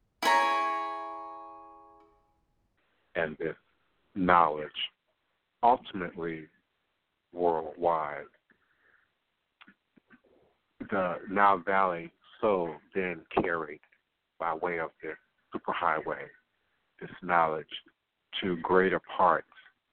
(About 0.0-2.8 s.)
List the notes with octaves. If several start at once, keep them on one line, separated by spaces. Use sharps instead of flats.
E4 G#4 C#5 A#5